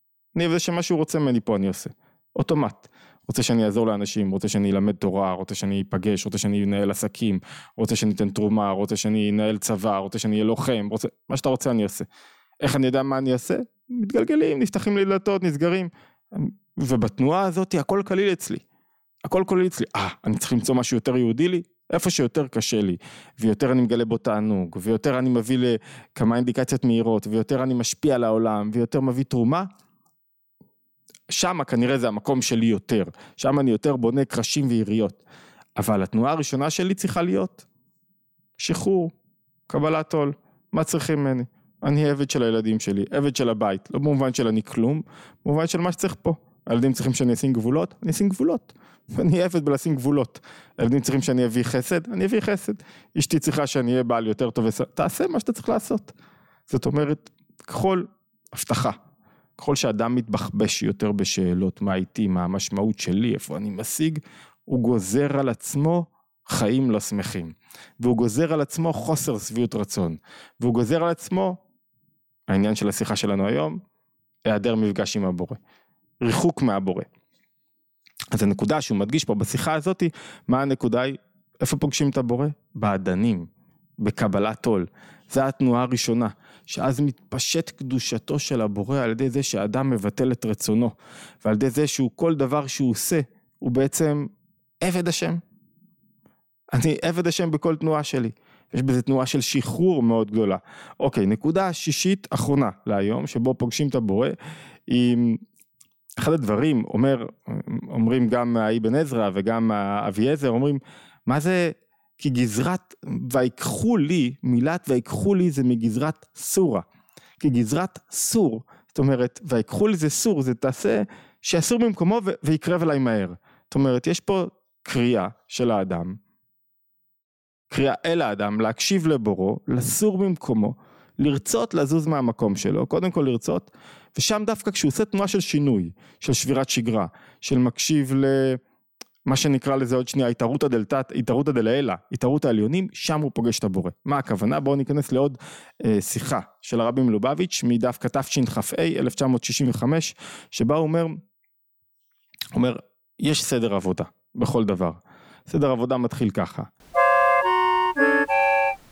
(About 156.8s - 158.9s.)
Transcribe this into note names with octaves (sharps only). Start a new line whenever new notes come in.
C5 C#5 F5 D6
F#4 A#5 C6
C#4 D4 A4 G#6
C#5 G5 A5